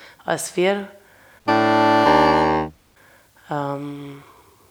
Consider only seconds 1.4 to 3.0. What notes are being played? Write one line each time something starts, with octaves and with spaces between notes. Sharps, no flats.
A2 D4
D#2